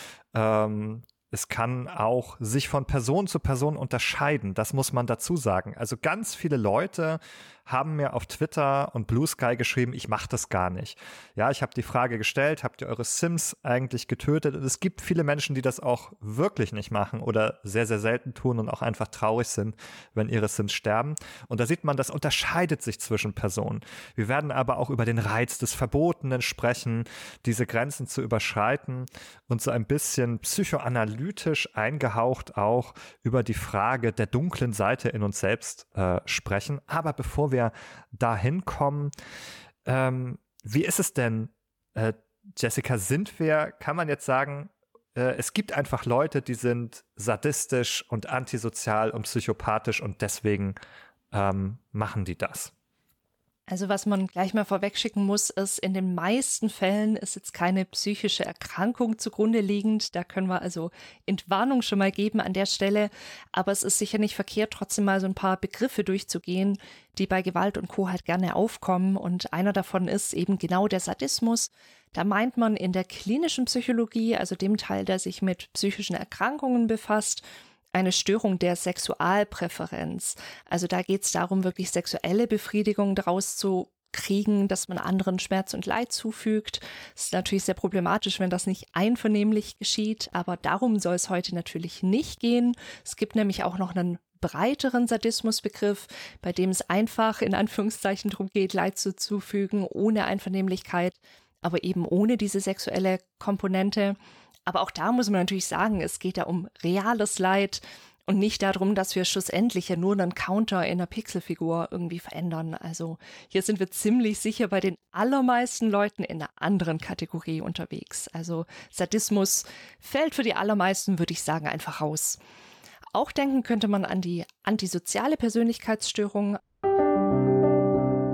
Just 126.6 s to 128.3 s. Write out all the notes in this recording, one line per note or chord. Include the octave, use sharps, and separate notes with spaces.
G4
D4
G3
C3
G4
D4
G3
C3
G4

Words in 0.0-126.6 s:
Ähm, es kann auch sich von Person zu Person unterscheiden. Das muss man dazu sagen. Also ganz viele Leute haben mir auf Twitter und Blue Sky geschrieben, ich mache das gar nicht. Ja, ich habe die Frage gestellt, habt ihr eure Sims eigentlich getötet? Und es gibt viele Menschen, die das auch wirklich nicht machen oder sehr, sehr selten tun und auch einfach traurig sind, wenn ihre Sims sterben. Und da sieht man, das unterscheidet sich zwischen Personen. Wir werden aber auch über den Reiz des Verbotenen sprechen, diese Grenzen zu überschreiten und so ein bisschen psychoanalytisch eingehaucht auch über die Frage der dunklen Seite in uns selbst äh, sprechen. Aber bevor wir dahin kommen, ähm, wie ist es denn, äh, Jessica, sind wir, kann man jetzt sagen, äh, es gibt einfach Leute, die sind sadistisch und antisozial und psychopathisch und deswegen ähm, machen die das. Also was man gleich mal vorwegschicken muss, ist, in den meisten Fällen ist jetzt keine psychische Erkrankung zugrunde liegend. Da können wir also Entwarnung schon mal geben an der Stelle. Aber es ist sicher nicht verkehrt, trotzdem mal so ein paar Begriffe durchzugehen, die bei Gewalt und Co. halt gerne aufkommen. Und einer davon ist eben genau der Sadismus. Da meint man in der klinischen Psychologie, also dem Teil, der sich mit psychischen Erkrankungen befasst, eine Störung der Sexualpräferenz. Also da geht es darum, wirklich sexuelle Befriedigung daraus zu kriegen, dass man anderen Schmerz und Leid zufügt. Das ist natürlich sehr problematisch, wenn das nicht einvernehmlich geschieht, aber darum soll es heute natürlich nicht gehen. Es gibt nämlich auch noch einen breiteren Sadismusbegriff, bei dem es einfach in Anführungszeichen darum geht, Leid zuzufügen, ohne Einvernehmlichkeit, aber eben ohne diese sexuelle Komponente. Aber auch da muss man natürlich sagen, es geht ja um reales Leid und nicht darum, dass wir schlussendlich ja nur einen Counter in einer Pixelfigur irgendwie verändern. Also hier sind wir ziemlich sicher bei den allermeisten Leuten in einer anderen Kategorie unterwegs. Also Sadismus fällt für die allermeisten, würde ich sagen, einfach raus. Auch denken könnte man an die antisoziale Persönlichkeitsstörung.